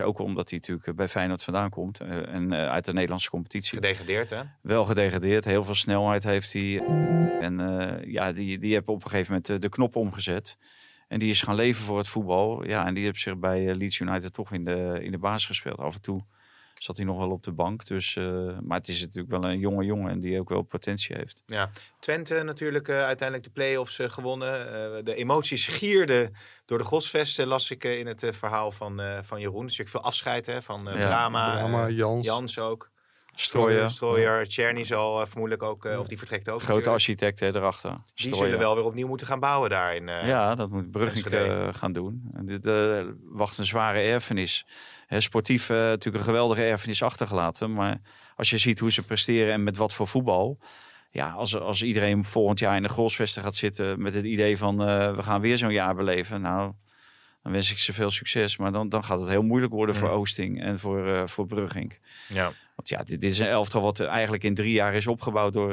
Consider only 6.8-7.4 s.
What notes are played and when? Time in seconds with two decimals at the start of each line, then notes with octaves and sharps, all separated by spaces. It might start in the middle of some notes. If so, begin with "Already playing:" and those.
Already playing: B2 G3 C4 F4
6.88 D#3
7.09 E3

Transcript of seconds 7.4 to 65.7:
En eh, ja, die, die heeft op een gegeven moment de, de knop omgezet. En die is gaan leven voor het voetbal. Ja, en die heeft zich bij eh, Leeds United toch in de, in de baas gespeeld. Af en toe zat hij nog wel op de bank. Dus, eh, maar het is natuurlijk wel een jonge jongen en die ook wel potentie heeft. Ja. Twente natuurlijk eh, uiteindelijk de play-offs gewonnen. Eh, de emoties gierden door de godsvesten, las ik in het verhaal van, eh, van Jeroen. Dus ik veel afscheid hè, van eh, Ja, drama. Drama, Jans. Jans ook. Strooien, Strooier. Czerny zal eh, vermoedelijk ook, eh, of die vertrekt ook. grote natuurlijk. architect hè, erachter. Die zullen wel weer opnieuw moeten gaan bouwen daar in, eh, Ja, dat moet eh, gaan doen. En dit wacht een zware erfenis. Hè, sportief natuurlijk een geweldige erfenis achtergelaten. Maar als je ziet hoe ze presteren en met wat voor voetbal. Ja, als, als iedereen volgend jaar in de Golsvesten gaat zitten met het idee van we gaan weer zo'n jaar beleven. Nou, dan wens ik ze veel succes. Maar dan, dan gaat het heel moeilijk worden voor. Oosting en voor, eh voor Brugink. ja. Want ja, dit, dit is een elftal wat eigenlijk in drie jaar is opgebouwd door